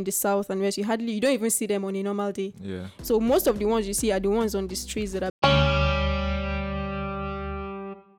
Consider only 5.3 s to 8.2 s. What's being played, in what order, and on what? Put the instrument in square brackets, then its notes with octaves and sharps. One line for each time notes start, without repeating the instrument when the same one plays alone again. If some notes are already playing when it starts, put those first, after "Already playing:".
[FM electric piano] D2 [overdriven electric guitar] G3 [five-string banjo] C#4